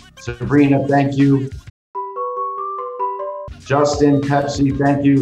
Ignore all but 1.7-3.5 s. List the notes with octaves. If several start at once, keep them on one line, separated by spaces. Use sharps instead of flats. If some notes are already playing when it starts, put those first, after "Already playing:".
G4 B5
B4 C#6
G4 C#6
G4 D6
B4 C6
G4 B5
D5 C6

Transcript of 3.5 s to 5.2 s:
Justin, Pepsi, thank you.